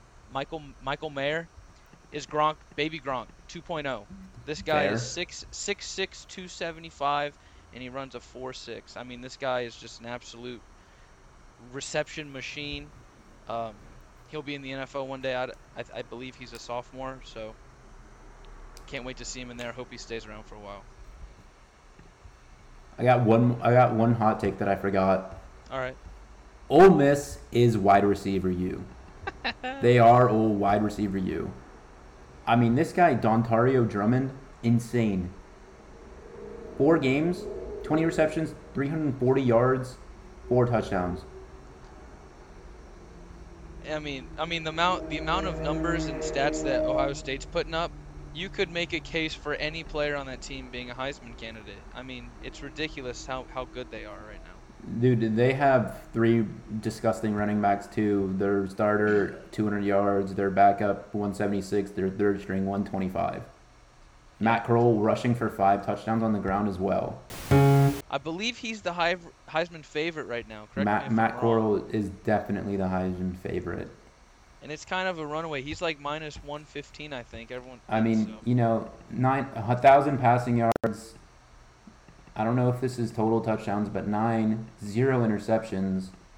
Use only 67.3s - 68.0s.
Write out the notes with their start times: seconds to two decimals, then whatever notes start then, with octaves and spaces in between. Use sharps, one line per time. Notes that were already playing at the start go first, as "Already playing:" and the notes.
67.51 C#3